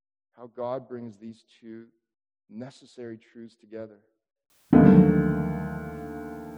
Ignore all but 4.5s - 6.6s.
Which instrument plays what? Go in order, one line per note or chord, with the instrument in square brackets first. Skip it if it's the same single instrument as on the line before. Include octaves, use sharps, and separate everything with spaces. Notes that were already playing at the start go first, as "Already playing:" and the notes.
[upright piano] D#2 D3 F3 A3 [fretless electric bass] B3
[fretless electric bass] G3
F#3